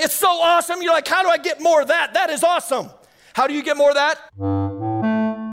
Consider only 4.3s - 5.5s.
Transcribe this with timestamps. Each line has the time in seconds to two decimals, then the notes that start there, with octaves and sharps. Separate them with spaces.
4.35 G2
4.78 A2
5.02 A3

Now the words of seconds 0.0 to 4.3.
It's so awesome. You're like, how do I get more of that? That is awesome. How do you get more of that?